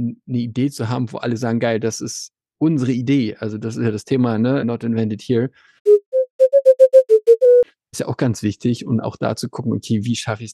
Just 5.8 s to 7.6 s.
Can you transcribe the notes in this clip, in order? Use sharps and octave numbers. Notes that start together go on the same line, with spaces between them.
G#4
C5
C5
C#5
C5
C5
C5
A4
A#4
C5
B4